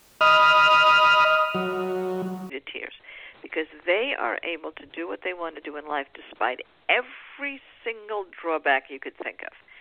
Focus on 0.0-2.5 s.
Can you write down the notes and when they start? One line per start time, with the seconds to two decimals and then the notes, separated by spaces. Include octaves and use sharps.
0.21 D#5 B5 D#6 F6
1.55 F#3